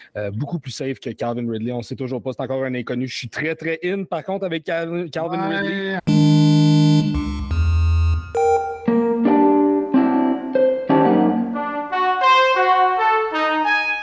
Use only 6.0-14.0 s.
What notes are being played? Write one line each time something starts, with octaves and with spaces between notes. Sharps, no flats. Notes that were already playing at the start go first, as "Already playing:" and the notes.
D#3 G#3 D4
C#2
E2
A#4 G5
A#3
D4 G4 D5 F#5 A5
C4 D4 E4 F#4
C5
D#3 C#4 E4 G4 D5 A5
F#2 A#3 D#4 F#5
D4
F#4
C5
F#4
A4
D#4
G#5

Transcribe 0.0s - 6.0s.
euh, beaucoup plus safe que Calvin Ridley. On ne sait toujours pas, c'est encore un inconnu. Je suis très très in par contre avec Calvin, Ridley.